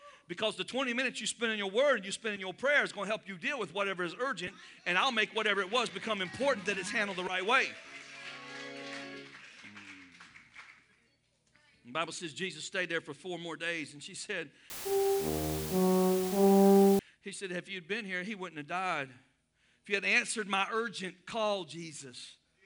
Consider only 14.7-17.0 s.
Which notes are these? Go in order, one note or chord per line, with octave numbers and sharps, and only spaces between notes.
G4
D#2
F#3
G3